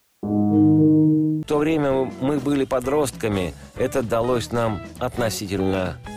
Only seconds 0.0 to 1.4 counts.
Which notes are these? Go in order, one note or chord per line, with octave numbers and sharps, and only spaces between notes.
G#2
D#3
D#3
D#3